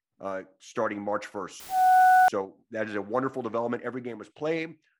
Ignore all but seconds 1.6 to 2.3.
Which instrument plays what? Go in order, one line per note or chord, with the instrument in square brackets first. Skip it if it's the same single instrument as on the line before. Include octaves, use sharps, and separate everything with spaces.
[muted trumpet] F#5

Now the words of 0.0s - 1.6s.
uh, starting March 1st.